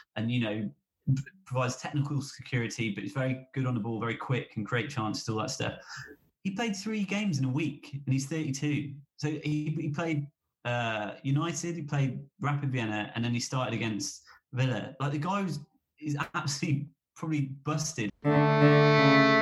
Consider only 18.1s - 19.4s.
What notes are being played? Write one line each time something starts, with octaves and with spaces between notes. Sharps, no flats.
D3 A3
D3
C#3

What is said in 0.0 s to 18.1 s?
and you know provides technical security, but he's very good on the ball, very quick, and create chances, all that stuff. He played three games in a week, and he's 32. So he, he played uh, United, he played Rapid Vienna, and then he started against Villa. Like the guy was is absolutely probably busted.